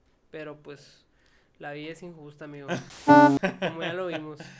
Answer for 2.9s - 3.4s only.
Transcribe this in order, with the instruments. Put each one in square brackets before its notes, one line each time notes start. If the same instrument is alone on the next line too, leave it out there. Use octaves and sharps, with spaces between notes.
[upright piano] C#3 [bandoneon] D4